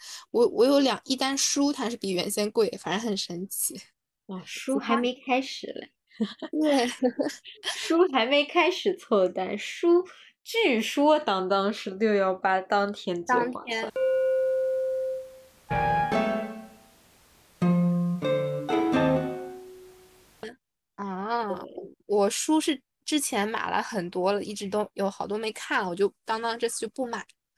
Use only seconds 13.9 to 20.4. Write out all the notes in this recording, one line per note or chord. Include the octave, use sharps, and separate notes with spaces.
C5
D#1 A#1 B2 A#4 D5 G5 G#5
F#3 G#3 A3 B3 A4 C#5 E5 G5
F3
D3 C5
E4 G#4 A4 F#5
D#2 C4 C5 D#5 A5
F#4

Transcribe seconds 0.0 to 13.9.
我我有两一单书，它是比原先贵，反正很神奇。哇，书还没开始嘞。对，书还没开始凑单，书据说当当是六幺八当天最当划算。